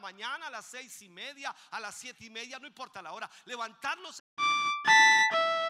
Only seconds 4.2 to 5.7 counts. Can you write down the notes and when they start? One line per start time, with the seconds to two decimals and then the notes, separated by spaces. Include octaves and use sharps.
4.39 D6
4.86 A5 B6
5.32 E5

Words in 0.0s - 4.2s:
mañana, a las seis y media, a las siete y media, no importa la hora. Levantarlos